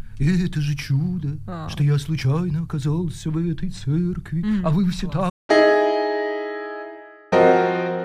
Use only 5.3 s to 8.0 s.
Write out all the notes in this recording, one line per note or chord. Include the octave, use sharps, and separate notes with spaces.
D#4 E4 G#4 D#5
F3 C4 F#4 A#4 D#5